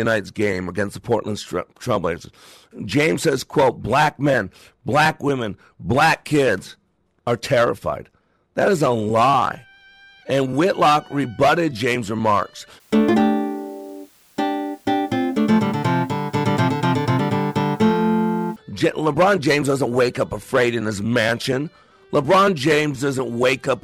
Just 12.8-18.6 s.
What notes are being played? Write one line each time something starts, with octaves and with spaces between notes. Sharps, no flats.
A3 D4
F4
D4 G4
D4 G4
D4 G4
C4 F4
A3 D4
F3 A3
D3 G3
D3
C3 F3
D3 G3
D3 G3
D3 G3
C3 F3
D3
C3 F3
D3
C3 F3
D3 G3
D3 G3
D3 G3
F3 A3